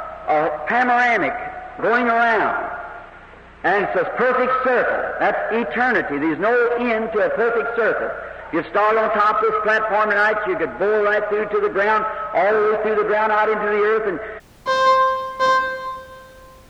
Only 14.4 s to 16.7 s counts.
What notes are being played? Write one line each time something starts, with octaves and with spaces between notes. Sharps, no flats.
C5
C5